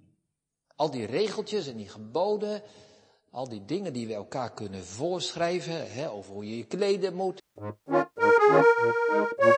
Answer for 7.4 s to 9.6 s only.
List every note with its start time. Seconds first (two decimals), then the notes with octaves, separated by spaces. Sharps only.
7.59 G#2
7.89 D#3 C#4 F4
8.18 G#2 A#4
8.38 G#4
8.49 D#3 C#4 F4
8.59 A#4
8.79 A#2
9.10 G#3 D#4
9.40 A#2 C#5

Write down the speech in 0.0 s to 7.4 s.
Al die regeltjes en die geboden, al die dingen die we elkaar kunnen voorschrijven, hè, over hoe je je kleden moet